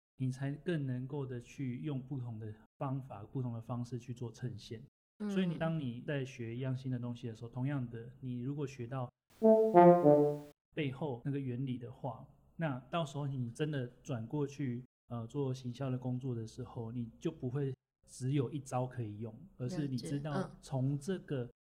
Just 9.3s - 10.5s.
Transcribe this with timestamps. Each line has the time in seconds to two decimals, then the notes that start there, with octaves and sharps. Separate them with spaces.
9.43 A3
9.74 F3
10.04 D3